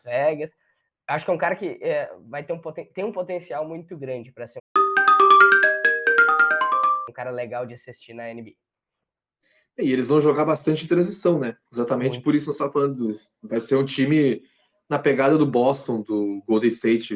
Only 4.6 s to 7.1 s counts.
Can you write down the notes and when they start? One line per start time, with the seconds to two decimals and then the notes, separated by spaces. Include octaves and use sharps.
4.76 G4 D#6
4.97 G5 G6
5.08 D#6
5.19 G4 D6
5.30 D6
5.40 G4 F6
5.52 G6
5.63 D#5 G#6
5.84 A#4 G#6
6.07 A#4 G6
6.18 F6
6.28 G5 D#6
6.39 F6
6.51 D#5 G6
6.61 C6
6.72 C5 D6
6.84 D6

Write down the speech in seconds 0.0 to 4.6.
Vegas. Acho que é um cara que é, vai ter um, tem um potencial muito grande para ser